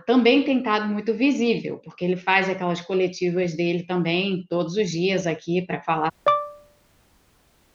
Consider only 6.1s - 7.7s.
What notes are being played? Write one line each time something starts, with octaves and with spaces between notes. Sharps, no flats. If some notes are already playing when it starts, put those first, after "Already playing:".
D5 D6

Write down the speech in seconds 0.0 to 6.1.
também tem estado muito visível, porque ele faz aquelas coletivas dele também todos os dias aqui para falar